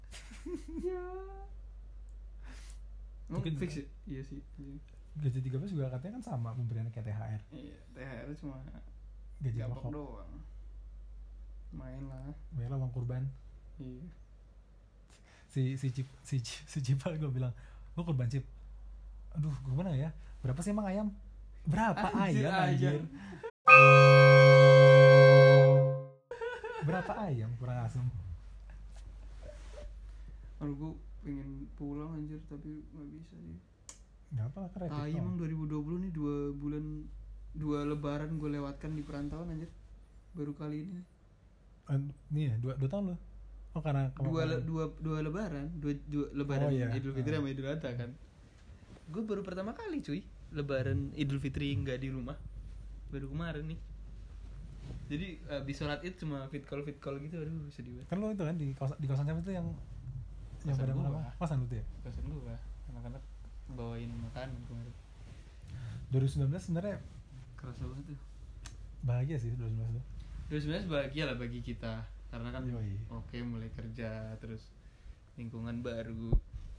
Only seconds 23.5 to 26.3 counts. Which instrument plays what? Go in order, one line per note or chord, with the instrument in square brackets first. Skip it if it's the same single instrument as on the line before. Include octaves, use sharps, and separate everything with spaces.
[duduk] C#3 [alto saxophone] C5 [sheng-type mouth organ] G5 C#6 [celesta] D#6 D#7 E7